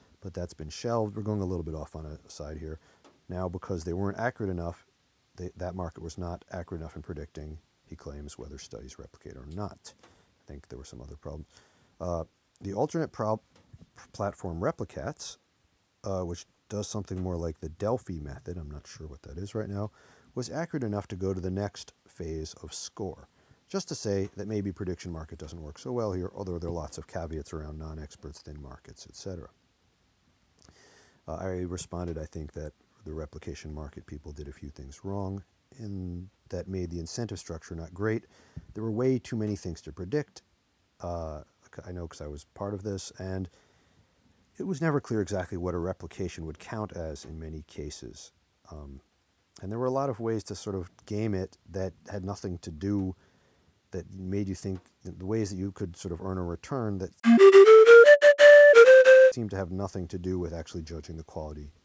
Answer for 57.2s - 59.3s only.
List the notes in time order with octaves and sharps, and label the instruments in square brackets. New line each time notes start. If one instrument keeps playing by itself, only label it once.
[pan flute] A#3
G4
G4
A4
A#4
D5
D5
D5
A#4
C5
C5